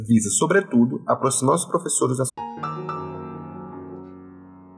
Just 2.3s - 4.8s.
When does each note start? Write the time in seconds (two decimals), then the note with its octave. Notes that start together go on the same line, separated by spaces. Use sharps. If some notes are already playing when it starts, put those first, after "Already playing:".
2.37 A#3 G#5 A#5
2.57 D#3
2.63 D6 E6
2.76 F#3
2.89 D6 E6
2.96 F#2
3.15 A#3
3.34 D#3
3.54 F#3
3.72 F#2
3.91 F#3